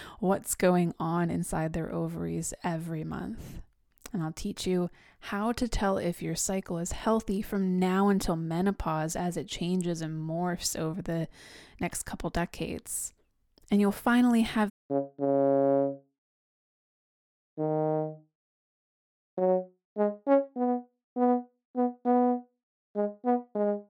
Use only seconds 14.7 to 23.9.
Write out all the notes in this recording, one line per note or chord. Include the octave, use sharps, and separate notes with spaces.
C#3
C#3
D#3
F#3
G#3
C#4
B3
B3
B3
B3
G#3
B3
G#3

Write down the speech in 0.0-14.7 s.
what's going on inside their ovaries every month and I'll teach you how to tell if your cycle is healthy from now until menopause as it changes and morphs over the next couple decades. And you'll finally have